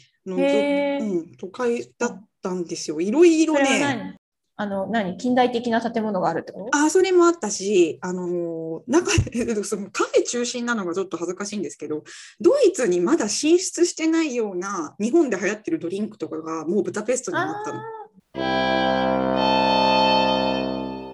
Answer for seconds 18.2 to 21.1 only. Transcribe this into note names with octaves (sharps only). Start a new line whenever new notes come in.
C2 E4 G5
D#5 A5